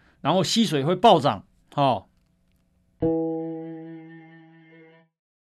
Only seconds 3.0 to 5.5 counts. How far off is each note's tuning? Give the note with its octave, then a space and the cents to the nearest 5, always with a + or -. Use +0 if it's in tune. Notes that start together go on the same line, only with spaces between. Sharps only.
E3 -25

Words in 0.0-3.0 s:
然后溪水会暴涨，哈、